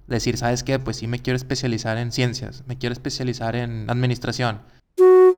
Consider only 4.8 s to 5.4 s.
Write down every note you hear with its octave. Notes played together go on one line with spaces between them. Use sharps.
F#4